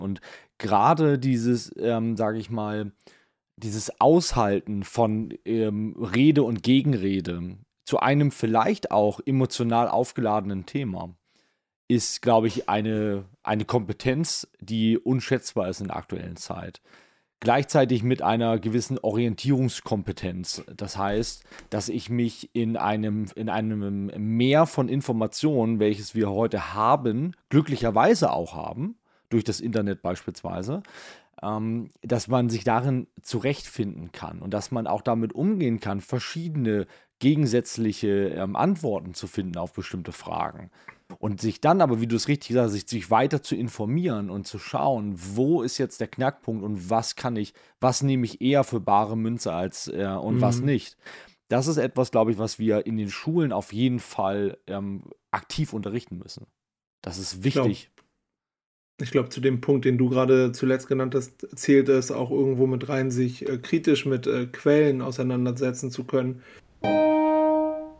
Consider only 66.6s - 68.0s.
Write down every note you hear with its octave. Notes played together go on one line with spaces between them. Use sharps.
D#4 D#5 G5